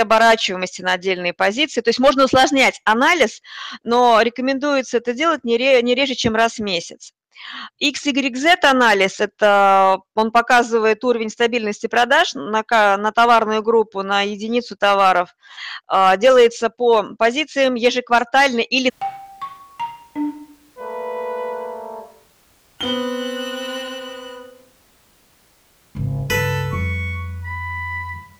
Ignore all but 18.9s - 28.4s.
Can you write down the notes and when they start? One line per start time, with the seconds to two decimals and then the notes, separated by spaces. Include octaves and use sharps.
19.01 G5
19.42 C#6
19.80 A#5
20.16 D4
20.78 G3 A3 A#3 B4
22.81 B3 C4 F#6 G7
25.95 G#1 C#2
26.30 C#2 G2 A4 B4
26.73 F2 G3 C#6
27.44 B5